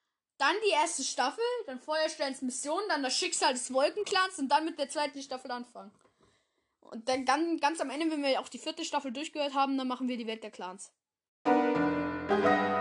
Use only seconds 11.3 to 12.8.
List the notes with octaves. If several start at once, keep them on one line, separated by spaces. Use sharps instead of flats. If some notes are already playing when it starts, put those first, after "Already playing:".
B3 D4 A#4 B4
F1 D4
G#3 G4 G#4
G2 B4 E5 F#5 D#6 A#6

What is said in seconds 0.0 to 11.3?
dann die erste Staffel, dann Feuersteins Mission, dann das Schicksal des Wolkenclans und dann mit der zweiten Staffel anfangen. Und dann ganz, ganz am Ende, wenn wir auch die vierte Staffel durchgehört haben, dann machen wir die Welt der Clans.